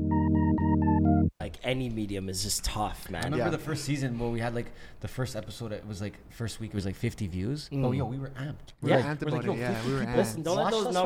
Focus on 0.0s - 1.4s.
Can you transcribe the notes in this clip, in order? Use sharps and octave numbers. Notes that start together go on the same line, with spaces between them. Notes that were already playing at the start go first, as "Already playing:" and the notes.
Already playing: F2 D#3 G3 A#3 D#4
A#5
A#5
F2 D#3 G3 A#3 D#4 A#5
A5
F5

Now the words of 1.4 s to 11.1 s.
like any medium is just tough, I man. remember Yeah. the first season where we had like the first episode. It was like first week. It was like 50 views. Mm. Oh, yo, we were amped. We're Yeah. like, Amped we're like, yo, it, yeah, we were amped. Listen, don't let those us, fam?